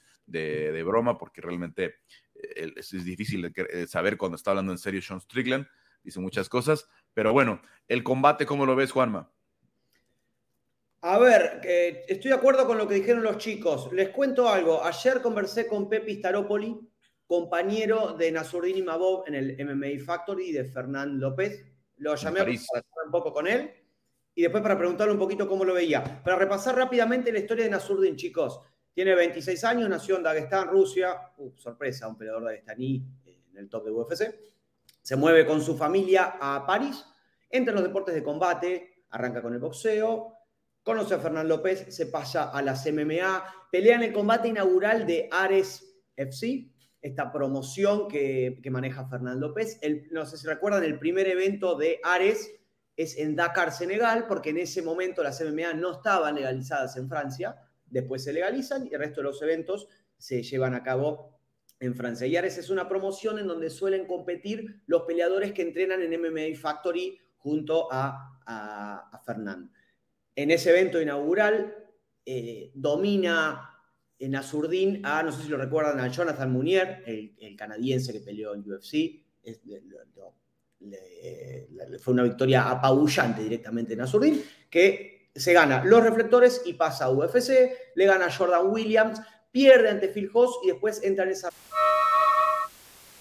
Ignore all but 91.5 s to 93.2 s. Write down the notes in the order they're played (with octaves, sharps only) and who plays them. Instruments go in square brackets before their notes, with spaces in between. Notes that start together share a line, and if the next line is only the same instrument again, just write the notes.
[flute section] D#5 C#6 E6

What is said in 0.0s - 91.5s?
de, broma, porque realmente eh, es, es, difícil saber cuando está hablando en serio Sean Strickland. Dice muchas cosas. Pero bueno, el combate, ¿cómo lo ves, Juanma? A ver, estoy de acuerdo con lo que dijeron los chicos. Les cuento algo. Ayer conversé con Pepi Staropoli, compañero de Nasurdin Mabov en el MMA Factory de Fernán López. Lo llamé para hablar un poco con él y después para preguntarle un poquito cómo lo veía. Para repasar rápidamente la historia de Nasurdin, chicos. Tiene 26 años, nació en Dagestán, Rusia. Uh, sorpresa, un peleador dagestaní en el top de UFC. Se mueve con su familia a París, entra en los deportes de combate, arranca con el boxeo, Conoce a Fernán López, se pasa a las MMA, pelea en el combate inaugural de Ares FC, esta promoción que, maneja Fernán López. no sé si recuerdan, el primer evento de Ares es en Dakar, Senegal, porque en ese momento las MMA no estaban legalizadas en Francia, después se legalizan y el resto de los eventos se llevan a cabo en Francia. Y Ares es una promoción en donde suelen competir los peleadores que entrenan en MMA Factory junto a, a, a Fernán en ese evento inaugural eh, domina en Azurdín a, no sé si lo recuerdan, a Jonathan Munier, el, canadiense que peleó en UFC. fue una victoria apabullante directamente en Azurdín, que se gana los reflectores y pasa a UFC, le gana a Jordan Williams, pierde ante Phil Hoss y después entra en esa